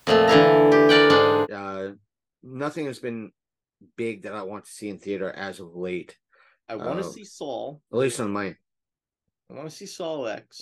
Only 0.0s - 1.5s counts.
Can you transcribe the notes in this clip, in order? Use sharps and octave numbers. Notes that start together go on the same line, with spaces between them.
F2 A#2 A3
D3 E3 E4 A#5
G4
A#4 D5 F#5 G5
G#2 G#3 D4 F#5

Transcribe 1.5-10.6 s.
Uh, nothing has been big that I want to see in theater as of late. I want to uh, see Saw. At least on mine. I want to see Saw X.